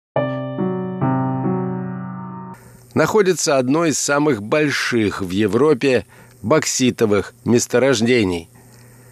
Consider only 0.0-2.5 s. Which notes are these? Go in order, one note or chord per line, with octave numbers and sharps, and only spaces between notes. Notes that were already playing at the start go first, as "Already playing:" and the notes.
C3 D5
F#3
C3
F#3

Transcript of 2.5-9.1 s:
находится одно из самых больших в Европе бокситовых месторождений,